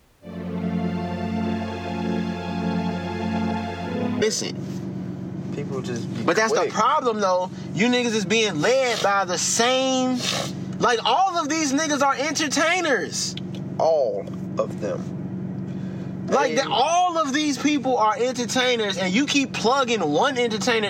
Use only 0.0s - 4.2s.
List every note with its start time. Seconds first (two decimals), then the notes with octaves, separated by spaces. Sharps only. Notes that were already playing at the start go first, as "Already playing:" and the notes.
0.20 F#2 F3 A3 D5
0.50 F5
0.79 A5
1.40 G#5
1.70 A5
2.90 A5
3.80 G#2 G#3 B3 B4